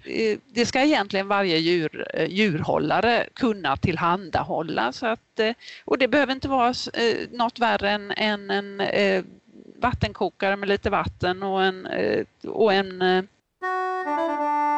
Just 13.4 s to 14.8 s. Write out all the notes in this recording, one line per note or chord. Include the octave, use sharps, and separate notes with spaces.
F#4
D4
E4
D4
D4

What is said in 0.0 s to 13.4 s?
Eh, det ska egentligen varje djur, eh, djurhållare kunna tillhandahålla. Så att, eh, och det behöver inte vara eh, något värre än, än en eh, vattenkokare med lite vatten och en, eh, och en eh,